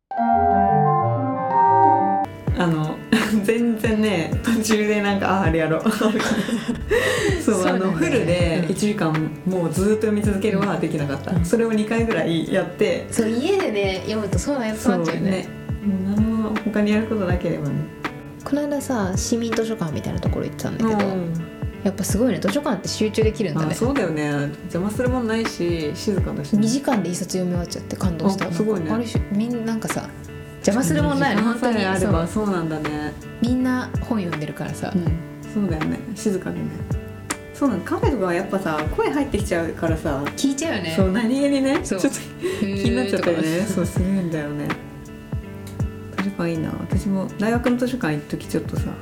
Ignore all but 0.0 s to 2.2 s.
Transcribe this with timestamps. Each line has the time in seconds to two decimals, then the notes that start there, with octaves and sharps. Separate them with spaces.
0.11 G5
0.17 A#3 F5
0.34 E2
0.50 G3 G5
0.68 D3
0.84 F4
1.01 A#2
1.17 C4
1.33 F3
1.50 G4 A#5
1.66 A2
1.83 D4 G5
2.00 G3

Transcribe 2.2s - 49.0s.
あの全然ね途中でなんかああれやろ。うそうあのフルでうん。1時間 もうずっと読み続けるはできなかった、うん。それを2回ぐらいやって。そう家でね読むとそうなやつなっちゃうよね。ね。もう何も他にやることなければね。この間さ市民図書館みたいなところ行ってたんだけど、うんやっぱすごいね。図書館って集中できるんだあねそうだよね。邪魔するもんないし静かだしね、2時間で一冊読み終わっちゃって感動した。あすごいね。あれしみんななんかさ邪魔するもんないの本当に。あればそう。なんだね。みんな本読んでるからさ、うん。そうだよね。静かでね。そうなのカフェとかはやっぱさ声入ってきちゃうからさ、聞いちゃうよね。そう何気にね。ちょっと気になっちゃったよね。そうするんだよね。図書館いいな。私も大学の図書館行く時ちょっとさ